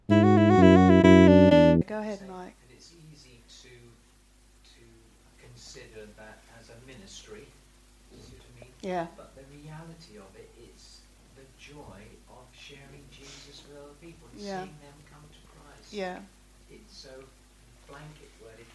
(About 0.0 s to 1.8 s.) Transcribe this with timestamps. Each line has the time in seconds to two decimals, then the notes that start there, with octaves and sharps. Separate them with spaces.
0.09 G#2 E4
0.23 F#4
0.37 E4
0.50 F#4
0.57 F#2
0.62 E4
0.76 F#4
0.90 E4
1.03 F#2 E4
1.28 D4
1.51 E2 D4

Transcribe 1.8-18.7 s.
go ahead, Mike. And it's easy to to consider that as a ministry, see what I mean? Yeah. But the reality of it is the joy of sharing Jesus with other people and yeah. seeing them come to Christ. Yeah. It's so blanket wording